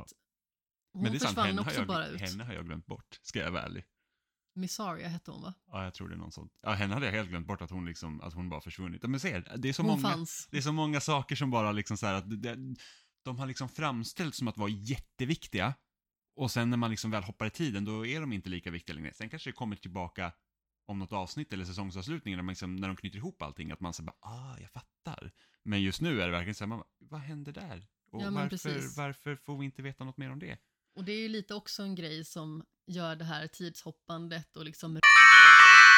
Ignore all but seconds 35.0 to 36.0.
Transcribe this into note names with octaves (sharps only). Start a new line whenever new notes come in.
C#6 D6 A6 A#6 D7 F#7
E6 G6 A#6 C#7 D#7 F#7
F#6 G#6 G7
E6 G6 C7 D7
C#6 D6 A#6 B6 E7 G7
E6 B6